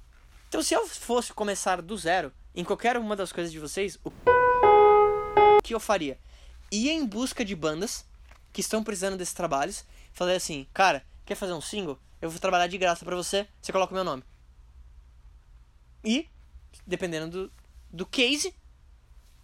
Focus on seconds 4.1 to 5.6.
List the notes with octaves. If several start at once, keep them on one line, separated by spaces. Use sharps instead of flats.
B4
G#4
G#4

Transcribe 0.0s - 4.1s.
Então, se eu fosse começar do zero em qualquer uma das coisas de vocês, o